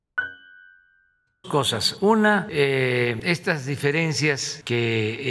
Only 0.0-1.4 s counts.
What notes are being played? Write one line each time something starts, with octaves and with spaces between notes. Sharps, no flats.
F#6 G6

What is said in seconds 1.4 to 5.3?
cosas. Una, eh, estas diferencias que